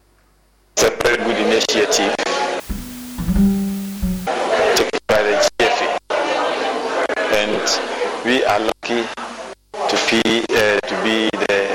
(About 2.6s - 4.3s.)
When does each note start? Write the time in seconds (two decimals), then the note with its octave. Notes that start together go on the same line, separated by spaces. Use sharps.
2.69 B3
3.18 E3
3.28 F#3
3.35 G3
4.02 F#3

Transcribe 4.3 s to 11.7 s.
taken by the GFA, and we are lucky to be uh, to be the,